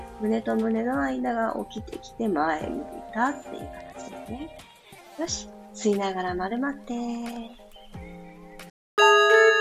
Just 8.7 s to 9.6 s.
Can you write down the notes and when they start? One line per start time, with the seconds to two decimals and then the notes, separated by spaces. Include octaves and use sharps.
8.98 G#4 E5 A5 D#6 G#6 F7
9.30 A4 G#6 A6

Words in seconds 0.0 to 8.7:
胸と胸の間が起きてきて前向いたっていう形ですね。よし、吸いながら丸まって。め